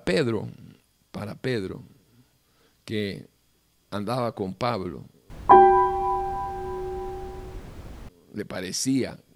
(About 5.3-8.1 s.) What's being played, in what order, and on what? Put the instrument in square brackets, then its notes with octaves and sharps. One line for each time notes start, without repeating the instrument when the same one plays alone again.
[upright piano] F#4 G5 B5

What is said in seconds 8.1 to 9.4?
le parecía